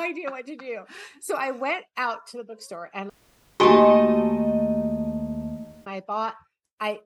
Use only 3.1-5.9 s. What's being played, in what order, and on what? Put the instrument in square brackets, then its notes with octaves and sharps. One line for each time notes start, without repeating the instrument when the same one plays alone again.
[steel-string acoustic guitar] D#2 A3 A5 [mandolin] D#4 D#5 [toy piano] F#4 G4 G#5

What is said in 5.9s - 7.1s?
I bought, I,